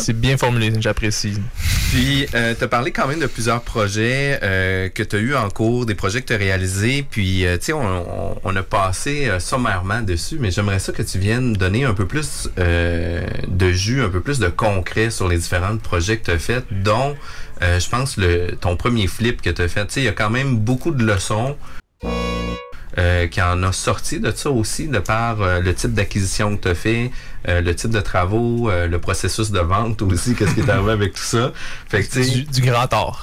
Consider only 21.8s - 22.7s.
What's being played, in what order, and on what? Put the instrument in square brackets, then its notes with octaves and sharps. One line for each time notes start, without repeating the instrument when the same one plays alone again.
[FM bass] A#1 [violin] B4 C#5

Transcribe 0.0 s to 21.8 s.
C'est bien formulé, j'apprécie. Puis, euh, tu as parlé quand même de plusieurs projets euh, que tu as eu en cours, des projets que tu as réalisés. Puis, euh, tu sais, on, on- on a passé sommairement dessus, mais j'aimerais ça que tu viennes donner un peu plus euh, de jus, un peu plus de concret sur les différents projets que tu as faits, dont, euh, je pense, le ton premier flip que tu as fait. Il y a quand même beaucoup de leçons.